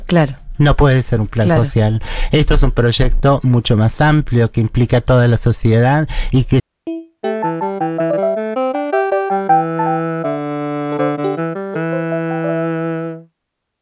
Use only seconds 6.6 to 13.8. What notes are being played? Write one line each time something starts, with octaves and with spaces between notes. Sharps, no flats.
E4
A3 G4
E3 A5
G3 A5
E3 G5
E3 E5
E3 D5
G3
E5
A3
C4
D4 G5
G4 E5
G4 D5
G3 G5
E3 G5
A5
G5
D3 E5
A4
D3 C5
D3
G4
E3
G3
E3 A4
C5
E5
G5
D5
E5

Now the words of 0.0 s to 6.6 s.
Claro. No puede ser un plan Claro. social. Esto es un proyecto mucho más amplio que implica a toda la sociedad y que